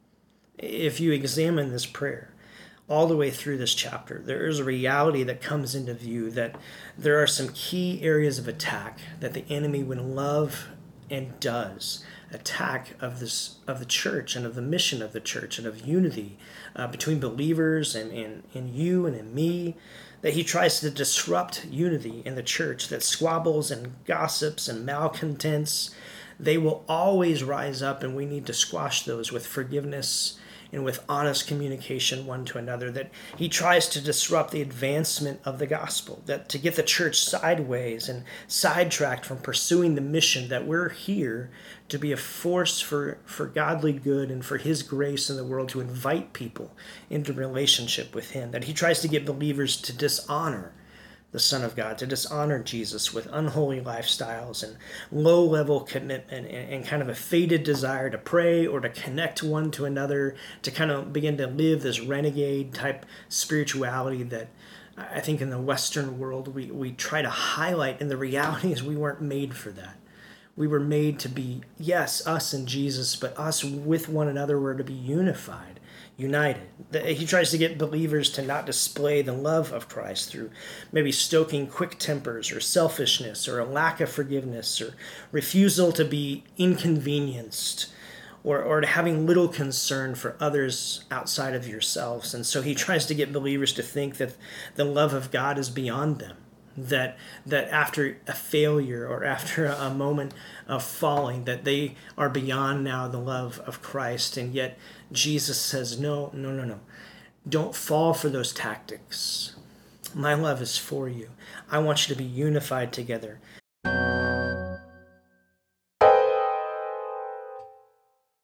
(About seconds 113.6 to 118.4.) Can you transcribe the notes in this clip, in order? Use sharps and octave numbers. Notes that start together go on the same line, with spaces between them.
F2 B2 F#3 G6
A4 B4 C5 D#5 G5 G#5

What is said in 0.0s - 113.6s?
If you examine this prayer, all the way through this chapter, there is a reality that comes into view that there are some key areas of attack that the enemy would love and does attack of this of the church and of the mission of the church and of unity uh, between believers and in, in you and in me that he tries to disrupt unity in the church that squabbles and gossips and malcontents. They will always rise up and we need to squash those with forgiveness and with honest communication one to another, that he tries to disrupt the advancement of the gospel, that to get the church sideways and sidetracked from pursuing the mission that we're here to be a force for, for godly good and for his grace in the world to invite people into relationship with him, that he tries to get believers to dishonor the Son of God, to dishonor Jesus with unholy lifestyles and low level commitment and, and, kind of a faded desire to pray or to connect one to another, to kind of begin to live this renegade type spirituality that I think in the Western world we, we try to highlight. And the reality is we weren't made for that. We were made to be, yes, us and Jesus, but us with one another were to be unified united. He tries to get believers to not display the love of Christ through maybe stoking quick tempers or selfishness or a lack of forgiveness or refusal to be inconvenienced or, or to having little concern for others outside of yourselves. And so he tries to get believers to think that the love of God is beyond them that that after a failure or after a moment of falling that they are beyond now the love of Christ. And yet Jesus says no no no no. Don't fall for those tactics. My love is for you. I want you to be unified together